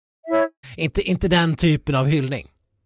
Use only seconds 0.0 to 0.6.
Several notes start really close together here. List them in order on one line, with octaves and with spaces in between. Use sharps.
E5 E4 C#5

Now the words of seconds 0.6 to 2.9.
Inte, inte den typen av hyllning.